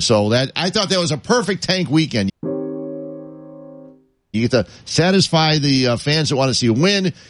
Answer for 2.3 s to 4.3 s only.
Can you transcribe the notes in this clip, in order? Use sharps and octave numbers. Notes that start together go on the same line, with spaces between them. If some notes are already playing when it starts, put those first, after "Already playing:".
D#3 C4 G4 C#5